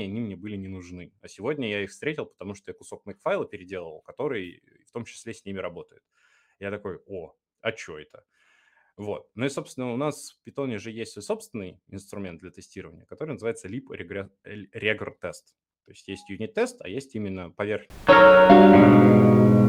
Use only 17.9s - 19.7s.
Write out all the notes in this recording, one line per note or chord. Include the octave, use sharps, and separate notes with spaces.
F#3 D#4 A4 A#4 C#5
G3 D4 F#4 F5
G#2 B2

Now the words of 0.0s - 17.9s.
они мне были не нужны. А сегодня я их встретил, потому что я кусок make переделал, который в том числе с ними работает. Я такой, о, а что это? Вот. Ну и, собственно, у нас в Python же есть свой собственный инструмент для тестирования, который называется Lip Regr Test. То есть есть юнит-тест, а есть именно поверх